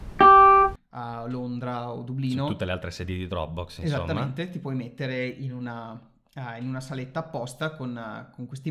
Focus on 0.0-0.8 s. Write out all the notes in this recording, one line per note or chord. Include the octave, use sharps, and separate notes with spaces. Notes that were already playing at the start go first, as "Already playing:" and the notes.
G4